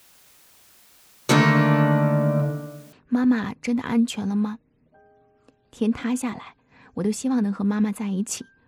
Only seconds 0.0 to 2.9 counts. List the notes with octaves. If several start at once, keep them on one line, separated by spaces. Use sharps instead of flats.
D3 D#3 A3 A#3 D4